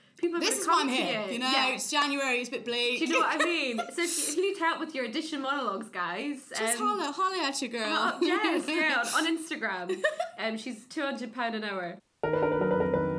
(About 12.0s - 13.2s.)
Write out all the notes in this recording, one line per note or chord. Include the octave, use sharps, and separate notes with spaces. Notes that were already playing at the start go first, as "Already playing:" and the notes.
D#3 A#4
B4
D4 A#4
B4
F#3 A#4
B4
F2 A#4
D#3 B4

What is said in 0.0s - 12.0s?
People this is why I'm here. You, You know, Yeah. it's January. It's a bit bleak. Do you know what I mean? So if you, if you need help with your audition monologues, guys, Just um, holler, holler at your girl. Jess, yeah, on, on Instagram. Um, she's two hundred pound an hour.